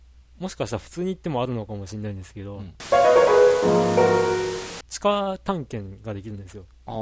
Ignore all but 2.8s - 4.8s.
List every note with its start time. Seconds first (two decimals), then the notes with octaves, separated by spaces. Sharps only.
2.92 C#5 F5
3.04 B4 D#5
3.16 A#4 C#5
3.27 G#4 B4
3.62 G#2 F3 A#3 D#4
3.97 F#4 A#4